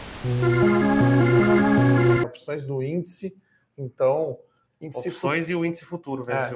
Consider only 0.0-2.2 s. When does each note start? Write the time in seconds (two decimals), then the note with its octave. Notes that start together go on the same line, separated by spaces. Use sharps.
0.24 B2
0.42 F4
0.62 G#3
0.82 C#4
1.00 B2
1.20 F4
1.39 G#3
1.58 C#4
1.78 B2
1.98 F4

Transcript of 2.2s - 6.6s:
Opções do índice. Então, índice opções e o índice futuro vence é.